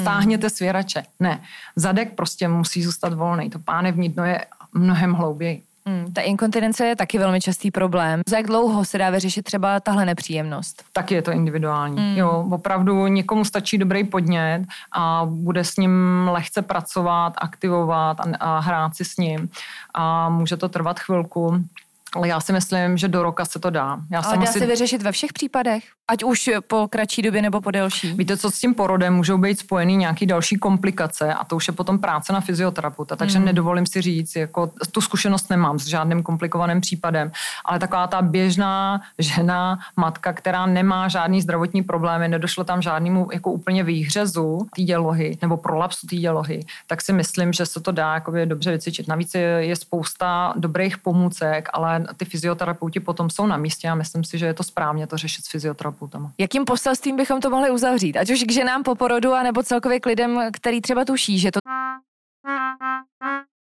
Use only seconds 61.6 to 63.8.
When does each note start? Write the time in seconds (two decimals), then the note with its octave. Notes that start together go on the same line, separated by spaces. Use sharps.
61.68 C4
62.47 C#4
62.57 C4
62.81 C4
63.22 C4
63.24 C#4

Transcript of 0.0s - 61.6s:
stáhněte svěrače. Ne, zadek prostě musí zůstat volný. To pánevní dno je mnohem hlouběji. Hmm, ta inkontinence je taky velmi častý problém. Za jak dlouho se dá vyřešit třeba tahle nepříjemnost? Taky je to individuální. Hmm. Jo, opravdu někomu stačí dobrý podnět a bude s ním lehce pracovat, aktivovat a, a hrát si s ním. A může to trvat chvilku ale já si myslím, že do roka se to dá. Já Ale dá si... se vyřešit ve všech případech? Ať už po kratší době nebo po delší. Víte, co s tím porodem můžou být spojený nějaký další komplikace a to už je potom práce na fyzioterapeuta, takže mm. nedovolím si říct, jako tu zkušenost nemám s žádným komplikovaným případem, ale taková ta běžná žena, matka, která nemá žádný zdravotní problémy, nedošlo tam žádnému jako úplně výhřezu té dělohy nebo prolapsu té dělohy, tak si myslím, že se to dá dobře vycvičit. Navíc je, je spousta dobrých pomůcek, ale ty fyzioterapeuti potom jsou na místě a myslím si, že je to správně to řešit s fyzioterapeutama. Jakým poselstvím bychom to mohli uzavřít? Ať už k ženám po porodu, anebo celkově k lidem, který třeba tuší, že to